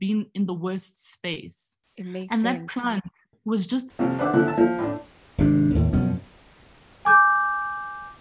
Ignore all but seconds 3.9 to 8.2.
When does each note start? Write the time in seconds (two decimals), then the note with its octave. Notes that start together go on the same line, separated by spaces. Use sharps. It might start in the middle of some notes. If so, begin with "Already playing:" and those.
3.99 C2 F2 F3
4.19 D4 B4 C5 E5 F#5 D6
4.34 D3 F3 E4 F#6
4.46 E5 A5
4.58 F3
4.79 A2 D4
5.38 G#1 C3 D4
5.75 D#2 A2
5.93 F#2 B2 F3 C#4
7.05 G#5 D6 G6